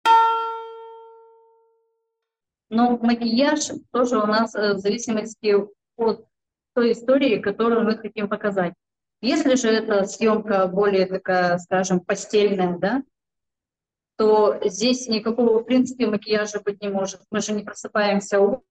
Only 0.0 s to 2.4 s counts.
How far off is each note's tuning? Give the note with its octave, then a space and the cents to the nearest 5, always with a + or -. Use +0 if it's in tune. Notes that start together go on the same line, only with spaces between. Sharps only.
A#4 -45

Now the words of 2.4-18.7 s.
но макияж тоже у нас э, в зависимости от той истории, которую мы хотим показать. Если же это съемка более такая, скажем, постельная, да, то здесь никакого, в принципе, макияжа быть не может. Мы же не просыпаемся